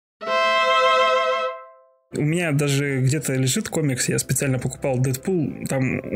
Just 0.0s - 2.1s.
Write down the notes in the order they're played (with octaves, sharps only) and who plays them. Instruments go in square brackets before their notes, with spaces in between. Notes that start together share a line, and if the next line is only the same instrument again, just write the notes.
[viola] C5 E5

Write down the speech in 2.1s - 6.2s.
У меня даже где-то лежит комикс, я специально покупал «Дэдпул», там